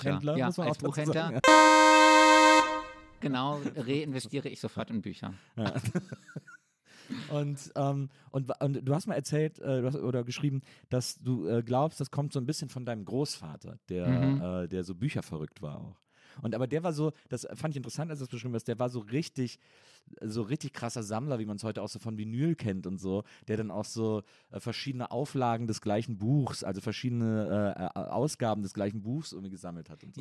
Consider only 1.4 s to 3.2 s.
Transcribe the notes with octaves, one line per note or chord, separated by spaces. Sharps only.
D#4 C5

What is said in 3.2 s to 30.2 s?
genau, reinvestiere ich sofort in Bücher. Und, ähm, und, und du hast mal erzählt äh, du hast, oder geschrieben, dass du äh, glaubst, das kommt so ein bisschen von deinem Großvater, der, Mhm. äh, der so bücherverrückt war auch. Und aber der war so, das fand ich interessant, als du das beschrieben hast, der war so richtig, so richtig krasser Sammler, wie man es heute auch so von Vinyl kennt und so, der dann auch so äh, verschiedene Auflagen des gleichen Buchs, also verschiedene äh, äh, Ausgaben des gleichen Buchs irgendwie gesammelt hat und so.